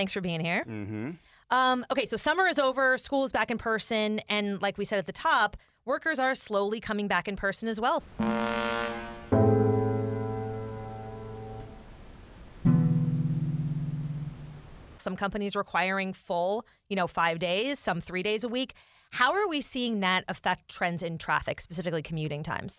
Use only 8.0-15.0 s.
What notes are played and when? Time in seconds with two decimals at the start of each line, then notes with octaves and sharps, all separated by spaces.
8.20 A#2 A3
9.32 A2 G#3 C4
12.65 B2 D3 E3 B3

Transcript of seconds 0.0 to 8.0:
Thanks for being here. Mm-hmm. Um, okay, so summer is over, school is back in person, and like we said at the top, workers are slowly coming back in person as well.